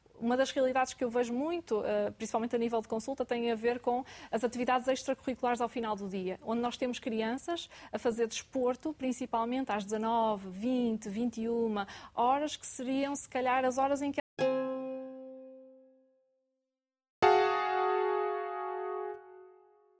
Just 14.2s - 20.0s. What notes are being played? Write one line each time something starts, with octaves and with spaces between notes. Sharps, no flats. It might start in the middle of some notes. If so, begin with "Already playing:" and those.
C4 G#5
F#4 G#4 F5 F#5 A5